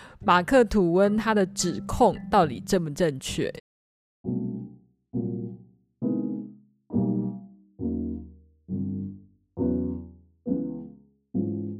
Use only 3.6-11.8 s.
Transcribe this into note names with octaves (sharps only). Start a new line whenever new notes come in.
C2 B2 F#3 A3 D4
C2 A#2 F#3 A#3
C3 D#3 G#3 B3 E4
B1 B2 G3 A#3 D#4
D#2 C#3 F#3 A#3 D#4
G1 F2 D3
E2 C#3 F#3 B3 E4
C#2 C#3 E3 G#3 B3
G#2 E3 G#3 C#4 F4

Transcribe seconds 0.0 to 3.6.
马克吐温他的指控到底正不正确。